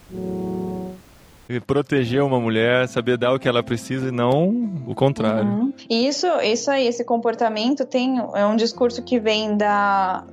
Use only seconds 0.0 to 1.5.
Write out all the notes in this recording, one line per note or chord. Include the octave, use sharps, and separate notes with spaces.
E2 A2 F#3